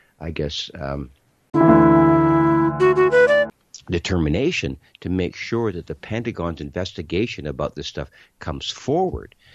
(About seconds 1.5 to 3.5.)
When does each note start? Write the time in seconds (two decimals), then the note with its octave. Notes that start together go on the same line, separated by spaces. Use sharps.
1.54 D3 E4
1.61 E3
1.68 D2 D3
2.80 F#4
2.96 F#4
3.11 B4
3.28 D5